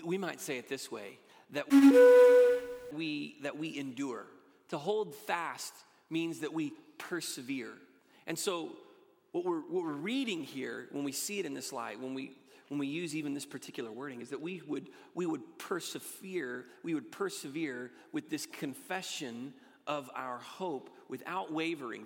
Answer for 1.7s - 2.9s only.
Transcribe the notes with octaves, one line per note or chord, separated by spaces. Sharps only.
C#4
C#4
B4